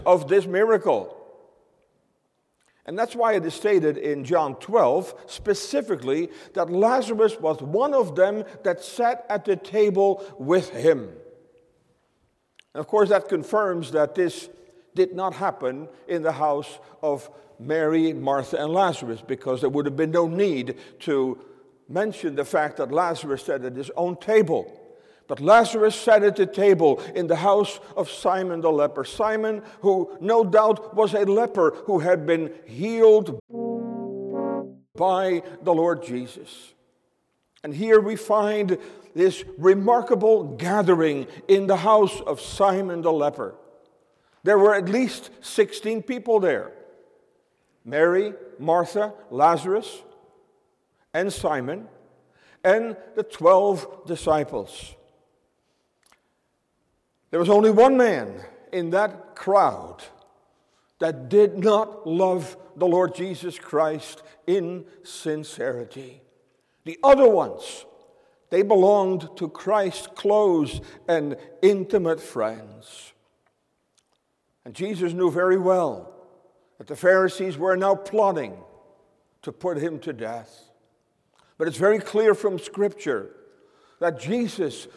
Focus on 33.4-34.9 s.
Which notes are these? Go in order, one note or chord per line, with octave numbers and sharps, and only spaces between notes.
C3 G3 A#3
A#3 C#4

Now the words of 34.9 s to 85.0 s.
by the Lord Jesus. And here we find this remarkable gathering in the house of Simon the leper. There were at least 16 people there Mary, Martha, Lazarus, and Simon, and the 12 disciples. There was only one man in that crowd that did not love the Lord Jesus Christ in sincerity. The other ones, they belonged to Christ's close and intimate friends. And Jesus knew very well that the Pharisees were now plotting to put him to death. But it's very clear from Scripture that Jesus